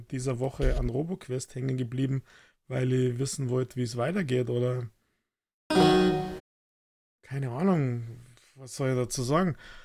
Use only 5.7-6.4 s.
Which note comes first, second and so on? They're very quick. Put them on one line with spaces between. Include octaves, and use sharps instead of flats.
D#4 F#3 D#3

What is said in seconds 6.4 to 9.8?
keine Ahnung, was soll ich dazu sagen?